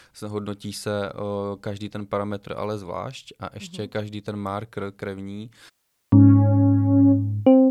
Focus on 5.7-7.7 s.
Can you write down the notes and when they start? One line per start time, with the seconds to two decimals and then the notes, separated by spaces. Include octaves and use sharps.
6.12 G#2 C#4
7.46 C4